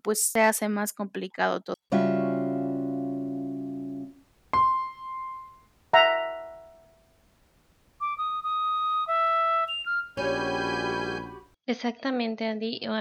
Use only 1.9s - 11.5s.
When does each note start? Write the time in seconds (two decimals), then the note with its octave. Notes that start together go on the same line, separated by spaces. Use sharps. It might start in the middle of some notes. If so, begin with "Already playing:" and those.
1.92 C#3 G3 C#4 F4 F#4 E5
4.53 C6
5.93 E5 F#5 A#5
8.01 D6
8.18 D#6
8.43 D#6
9.08 E5
9.68 F7
9.86 F6
10.17 A#1 G3 C#4 F#4 G4 G#5 B5 G6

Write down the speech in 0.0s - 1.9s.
pues se hace más complicado todo.